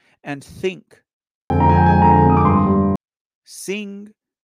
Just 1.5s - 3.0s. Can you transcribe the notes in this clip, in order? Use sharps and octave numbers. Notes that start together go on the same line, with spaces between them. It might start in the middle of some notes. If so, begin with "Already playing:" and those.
Already playing: F2 D3 G#3 C4 G5 G#5
F2 A#5
G#5
G5
G#3 G#5
D3 A#5
C4
D#6
D6
G2 C6
G3